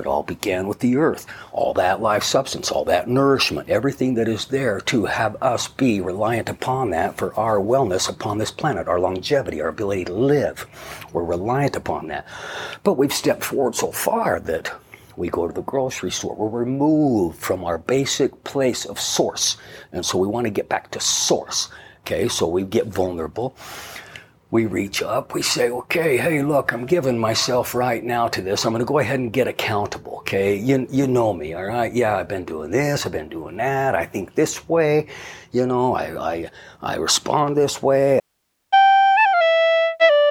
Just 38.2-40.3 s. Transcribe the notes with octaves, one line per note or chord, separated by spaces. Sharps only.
G5
A5
G5
F5
E5
E5
D5